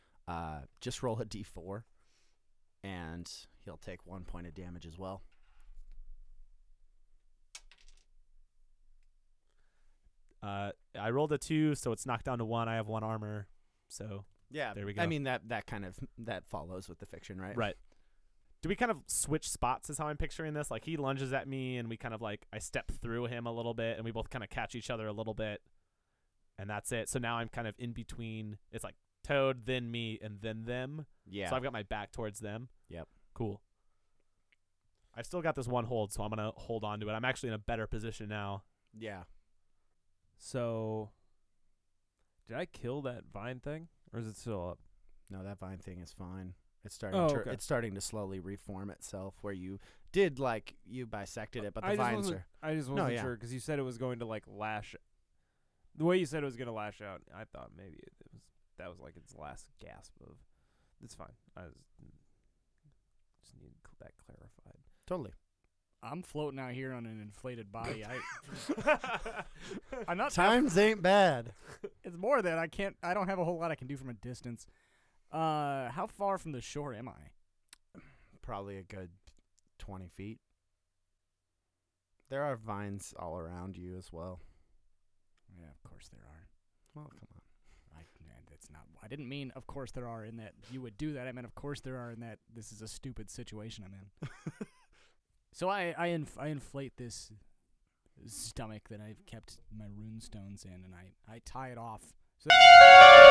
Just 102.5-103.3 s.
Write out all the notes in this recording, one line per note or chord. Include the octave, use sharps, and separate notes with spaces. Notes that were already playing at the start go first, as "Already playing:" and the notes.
Already playing: F5 F#5
F5
C#5
D5